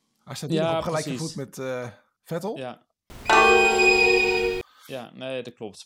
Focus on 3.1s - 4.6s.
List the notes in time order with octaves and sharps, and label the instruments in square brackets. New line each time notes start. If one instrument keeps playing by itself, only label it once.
[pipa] A3 G4 [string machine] F#4 A#4 [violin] D#7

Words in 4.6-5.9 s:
ja, nee, dat klopt.